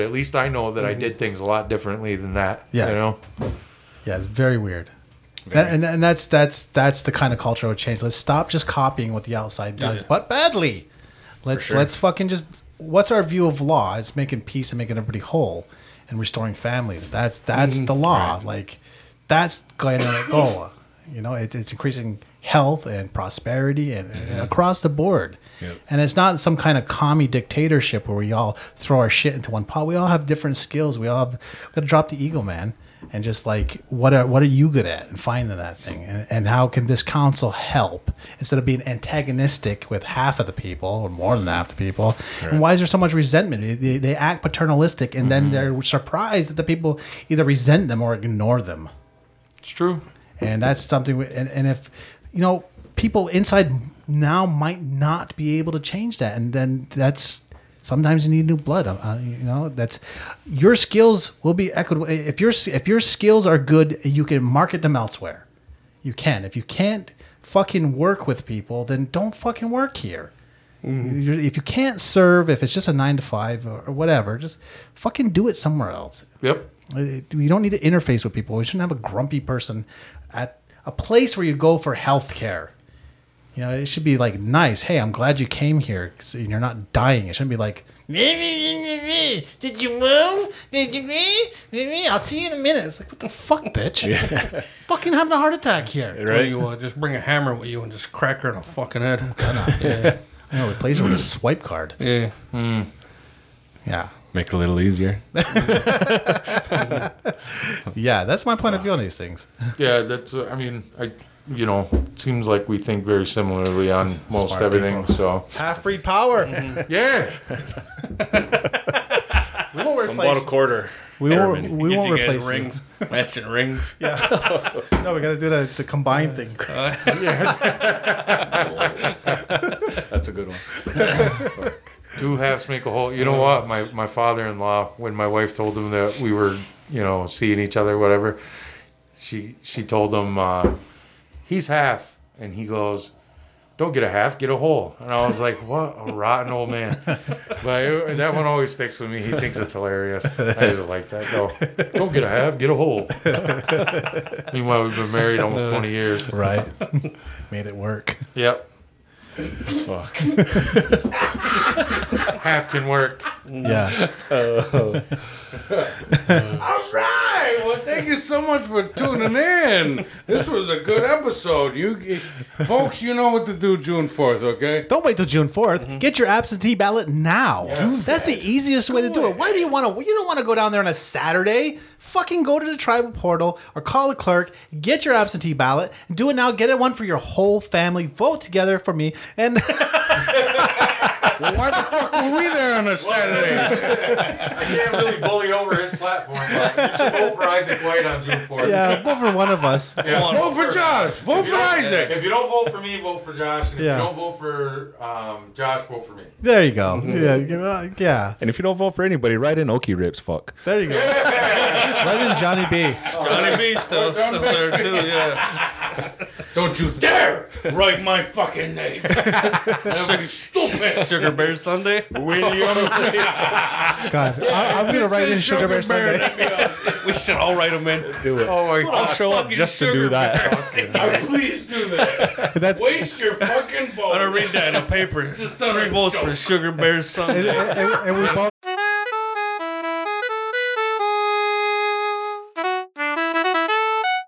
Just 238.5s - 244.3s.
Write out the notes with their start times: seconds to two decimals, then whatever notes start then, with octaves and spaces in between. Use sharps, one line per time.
238.66 F#4
238.77 G#4
239.06 B4
239.12 A4
239.35 G#4
239.59 E4
239.82 E4
240.05 G#4
240.22 B4
240.29 A4
240.53 B4
240.76 A4
240.99 G#4
242.57 E4
242.63 F#4
242.98 D4
243.16 E4
243.34 E4
243.44 F#4
243.54 E4
243.68 A4
244.03 F#5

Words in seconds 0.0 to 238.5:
At least I know that I mm-hmm. did things a lot differently than that. Yeah. you know. Yeah, it's very weird. That- and, and that's that's that's the kind of cultural change. Let's stop just copying what the outside does, but badly. Let's let's fucking just. What's our view of law? It's making peace and making everybody whole and restoring families. That's that's mm-hmm. the law. Like that's going to go. You know, it, it's increasing health and prosperity and, and mm-hmm. across the board. And it's not some kind of commie dictatorship where we all throw our shit into one pot. We all have different skills. We all have got to drop the ego, man, and just like what are what are you good at and finding that thing, and, and how can this council help instead of being antagonistic with half of the people or more than half the people? And why is there so much resentment? They, they, they act paternalistic, and then mm-hmm. they're surprised that the people either resent them or ignore them It's true. and that's something we- and, and if you know people inside now might not be able to change that. And then that's sometimes you need new blood uh, uh, you know that's your skills will be equitable. If your if your skills are good you can market them elsewhere. You can. If you can't fucking work with people then don't fucking work here. You're- if you can't serve if it's just a nine to five or whatever just fucking do it somewhere else. Yep. We don't need to interface with people. We shouldn't have a grumpy person at a place where you go for health care. You know, it should be like nice. Hey, I'm glad you came here. So you're not dying. It shouldn't be like, did you move? Did you? I'll see you in a minute. It's like, what the fuck, bitch? fucking having a heart attack here. Or Right? you uh, just bring a hammer with you and just crack her in the fucking head. yeah You know, replace it with a swipe card. Yeah. Yeah. Make it a little easier. Yeah, that's my point of view on these things. Yeah, that's. Uh, I mean, I. You know, it seems like we think very similarly on most Smart everything. people. So Half breed power. yeah, We won't About a replace. quarter. We won't. We won't replace you. rings, matching rings. Yeah. No, we got to do the, the combined thing. That's a good one. Two halves make a whole. You know what? My my father-in-law, when my wife told him that we were, you know, seeing each other, whatever, she she told him uh, he's half, and he goes, "Don't get a half, get a whole." And I was like, "What a rotten old man!" But it- that one always sticks with me. He thinks it's hilarious. I just like that. No, don't get a half, get a whole. Meanwhile, we've been married almost twenty years. Right. Made it work. Yep, Fuck. half can work. Yeah. Oh. All right. Well, thank you so much for tuning in. This was a good episode. You folks, you know what to do June fourth. Okay. Don't wait till June 4th. Mm-hmm. Get your absentee ballot now. That's the easiest way to do it. Why do you want to? You don't want to go down there on a Saturday. Fucking go to the tribal portal or call a clerk. Get your absentee ballot. Do it now. Get it one for your whole family. Vote together for me. And Well, why the fuck were we there on a Saturday? I can't really bully over his platform, but you should vote for Isaac White on June 4th. yeah, vote for one of us. Yeah, Vote for Josh. Vote for Isaac. If you don't vote for me, vote for Josh. And if Yeah. you don't vote for um, Josh, vote for me. There you go. Yeah, yeah, yeah. And if you don't vote for anybody, write in Okie Rips. Fuck. There you go. Right in Johnny B. Johnny B still, still there too. Yeah. Don't you dare write my fucking name. That's stupid. Sugar Bear Sunday. William. God, I, I'm gonna write in Sugar Bear Sunday. We should all write them in. Do it. Oh my God. I'll show up just to do that. Please do that. That's Waste your fucking vote. I'm gonna read that in a paper. Just on Three a votes for Sugar Bear Sunday. and- and we both.